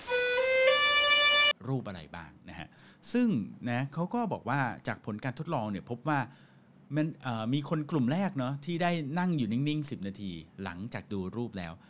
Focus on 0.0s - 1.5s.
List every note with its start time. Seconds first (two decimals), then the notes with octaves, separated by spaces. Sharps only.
0.08 B4
0.38 C5
0.67 D5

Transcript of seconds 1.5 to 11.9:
รูปอะไรบ้างนะฮะซึ่งนะเขาก็บอกว่าจากผลการทดลองเนี่ยพบว่ามัน มีคนกลุ่มแรกเนาะที่ได้นั่งอยู่นิ่งๆ 10 นาที หลังจากดูรูปแล้ว